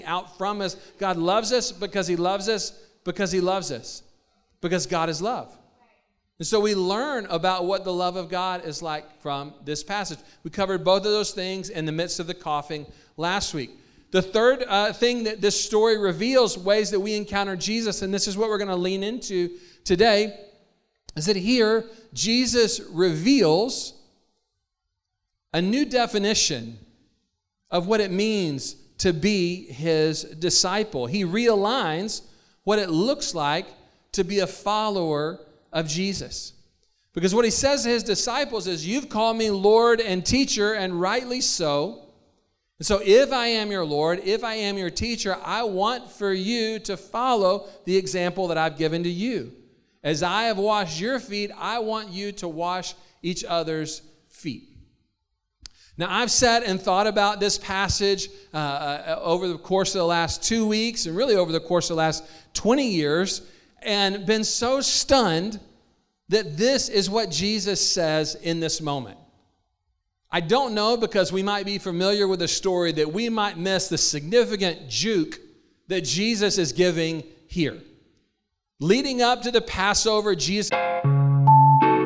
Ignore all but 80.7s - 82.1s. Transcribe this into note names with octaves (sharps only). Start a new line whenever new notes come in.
C5 F5 G#5
C#3
A5
D#4 F#4 A4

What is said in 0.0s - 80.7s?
out from us. God loves us because he loves us because he loves us. Because God is love. And so we learn about what the love of God is like from this passage. We covered both of those things in the midst of the coughing last week. The third uh, thing that this story reveals, ways that we encounter Jesus, and this is what we're going to lean into today, is that here Jesus reveals a new definition of what it means to be his disciple. He realigns what it looks like to be a follower of Jesus. Because what he says to his disciples is, You've called me Lord and teacher, and rightly so. And so, if I am your Lord, if I am your teacher, I want for you to follow the example that I've given to you. As I have washed your feet, I want you to wash each other's feet. Now, I've sat and thought about this passage uh, uh over the course of the last two weeks, and really over the course of the last 20 years and been so stunned that this is what Jesus says in this moment. I don't know because we might be familiar with the story that we might miss the significant juke that Jesus is giving here. Leading up to the Passover, Jesus